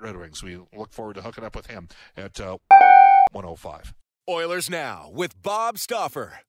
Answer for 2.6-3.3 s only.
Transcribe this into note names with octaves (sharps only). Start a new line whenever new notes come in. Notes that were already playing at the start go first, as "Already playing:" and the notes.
G5
F#5